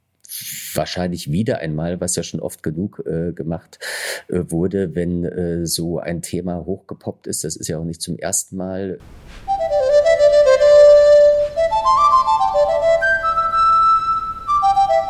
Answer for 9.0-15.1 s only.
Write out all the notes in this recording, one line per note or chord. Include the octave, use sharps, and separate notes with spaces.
G5
E5
D5
C5
D5
E5
D5
D5
C5
D5
E5
A5
C6
D6
C6
A5
G5
D5
E5
E5
G6
E6
E6
E6
D6
G5
G5
E5